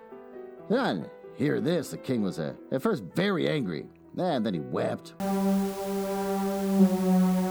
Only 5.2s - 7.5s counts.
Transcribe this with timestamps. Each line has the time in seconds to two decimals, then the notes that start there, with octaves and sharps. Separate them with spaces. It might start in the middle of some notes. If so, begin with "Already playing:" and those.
Already playing: G3
6.79 F#3